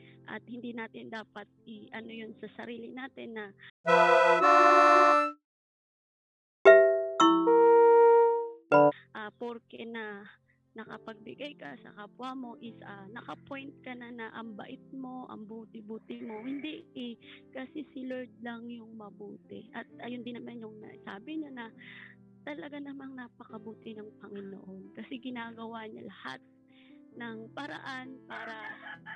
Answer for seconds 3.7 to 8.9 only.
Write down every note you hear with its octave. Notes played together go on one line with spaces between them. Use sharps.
F3 B4 E5
D4 F4 F#4 E6
G4 B4 E5
E4 C#6 E6
A#4
D3 B4 B5